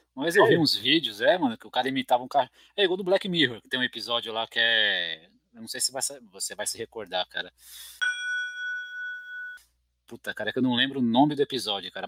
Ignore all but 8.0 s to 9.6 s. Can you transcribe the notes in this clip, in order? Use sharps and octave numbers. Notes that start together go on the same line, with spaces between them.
F#6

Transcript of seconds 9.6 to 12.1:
Puta, cara, é que eu não lembro o nome do episódio, cara.